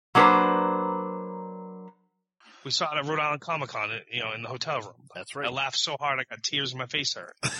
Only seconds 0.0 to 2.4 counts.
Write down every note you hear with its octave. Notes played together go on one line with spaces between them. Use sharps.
F#3 A#3 D4 A4 B4 C5